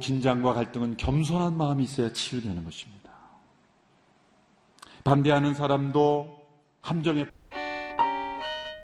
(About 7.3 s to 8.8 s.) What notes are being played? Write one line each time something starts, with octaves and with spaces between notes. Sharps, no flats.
D4 F#4
C#4 G4 A#5
D#5 F#6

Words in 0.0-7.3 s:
긴장과 갈등은 겸손한 마음이 있어야 치유되는 것입니다. 반대하는 사람도 함정에